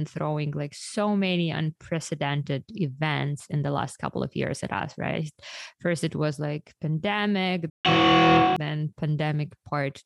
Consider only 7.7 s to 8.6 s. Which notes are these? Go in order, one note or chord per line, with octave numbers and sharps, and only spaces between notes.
E3 F#4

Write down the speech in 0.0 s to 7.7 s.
throwing like so many unprecedented events in the last couple of years at us, right? First, it was like pandemic,